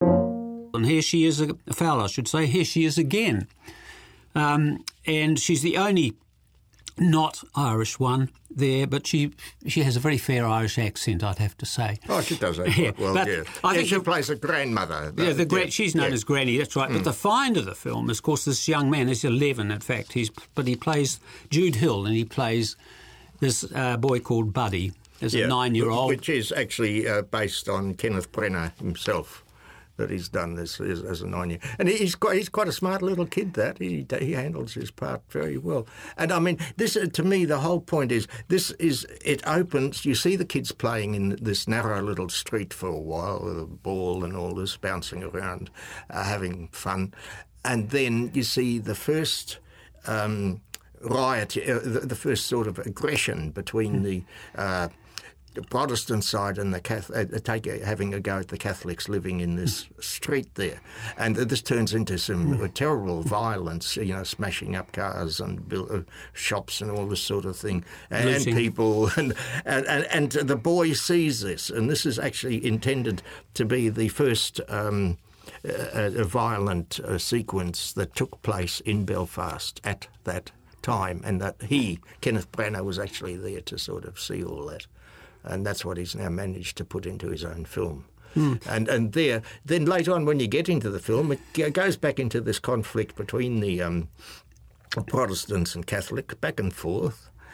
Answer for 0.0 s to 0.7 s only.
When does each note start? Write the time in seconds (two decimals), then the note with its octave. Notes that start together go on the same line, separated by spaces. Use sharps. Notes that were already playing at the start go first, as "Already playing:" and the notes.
0.01 F3
0.06 F#2
0.12 A#3